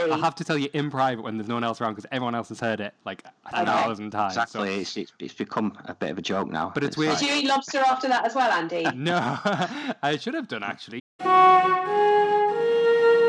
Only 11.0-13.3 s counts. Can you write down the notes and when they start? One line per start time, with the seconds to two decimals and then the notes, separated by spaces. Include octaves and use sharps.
11.23 F#4
11.88 G#4
12.52 A#4